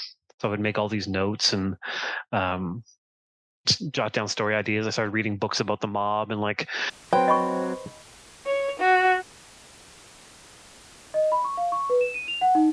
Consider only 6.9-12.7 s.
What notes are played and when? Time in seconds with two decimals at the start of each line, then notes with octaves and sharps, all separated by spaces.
7.13 F#3 C4 B4 C5 G5
7.28 D#5 B5 C#6
8.46 C#5
8.80 F#4
11.14 D#5
11.32 B5
11.44 C#6
11.57 F5
11.72 C#6
11.90 B4
12.01 E7
12.14 D#7
12.28 F7
12.41 F#5
12.55 D#4